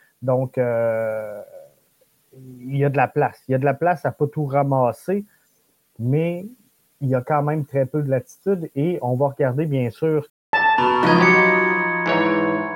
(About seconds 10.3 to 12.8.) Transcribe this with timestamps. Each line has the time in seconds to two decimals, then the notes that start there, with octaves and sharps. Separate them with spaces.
10.53 A5
10.78 B2 A#5 B5 C#6
11.03 C#2 F3 D#4 D#5 F#6 G#6
11.18 F#3 G4 C6 G#6 C#7
12.06 G#2 E3 C#5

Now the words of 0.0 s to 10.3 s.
Donc, euh, il y a de la place. Il y a de la place à pas tout ramasser, mais il y a quand même très peu de latitude et on va regarder bien sûr